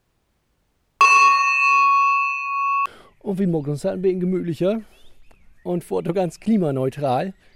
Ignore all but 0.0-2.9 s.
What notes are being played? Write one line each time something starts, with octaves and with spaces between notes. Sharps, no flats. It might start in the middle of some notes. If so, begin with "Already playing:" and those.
C#6 E7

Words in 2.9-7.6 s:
Und wir machen uns halt ein bisschen gemütlicher und vor ganz klimaneutral.